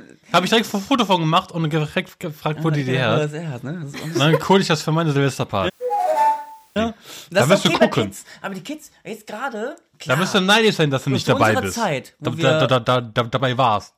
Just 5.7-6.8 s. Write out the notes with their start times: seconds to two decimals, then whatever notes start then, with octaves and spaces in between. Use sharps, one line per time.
5.81 B4
5.89 G#5
5.98 F#5
6.07 D#5
6.15 A5